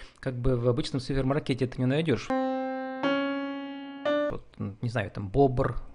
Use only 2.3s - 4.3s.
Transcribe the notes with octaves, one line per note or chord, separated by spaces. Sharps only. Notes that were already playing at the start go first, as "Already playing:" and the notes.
Already playing: C4
C#4
D4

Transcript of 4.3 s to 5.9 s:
Вот, м, не знаю, там бобр,